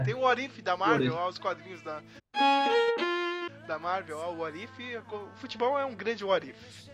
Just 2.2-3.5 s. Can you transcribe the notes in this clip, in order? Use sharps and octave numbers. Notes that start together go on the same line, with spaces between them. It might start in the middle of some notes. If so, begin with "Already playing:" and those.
C#4 G#5
A#4
F4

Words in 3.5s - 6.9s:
da Marvel, ó, o What If. O futebol é um grande What If.